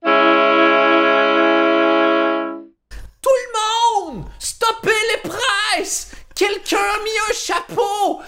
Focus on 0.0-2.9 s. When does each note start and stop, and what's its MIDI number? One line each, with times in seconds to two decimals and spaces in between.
0.05 2.66 56
0.05 2.66 61
0.05 2.66 64